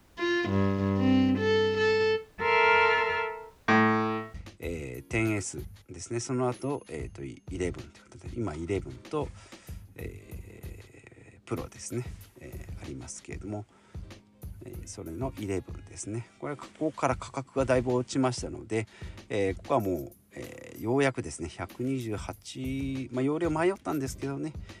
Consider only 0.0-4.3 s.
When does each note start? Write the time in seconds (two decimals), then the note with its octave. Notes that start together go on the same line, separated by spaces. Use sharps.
0.19 F4
0.49 G2
0.97 C4
1.39 A4
1.78 A4
2.42 A4 A#4 E5 C6 F6
3.68 A2